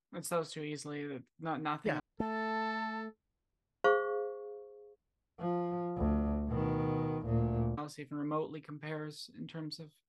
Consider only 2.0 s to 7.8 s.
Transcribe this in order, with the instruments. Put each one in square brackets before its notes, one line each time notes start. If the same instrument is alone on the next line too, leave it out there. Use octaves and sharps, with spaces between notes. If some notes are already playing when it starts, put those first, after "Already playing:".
[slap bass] A3 [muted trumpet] A4 [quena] A5
[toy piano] G#4 C5 F5 C#6
[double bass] F3
D2
B2 D#3
D2 A#2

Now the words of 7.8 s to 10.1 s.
else even remotely compares in terms of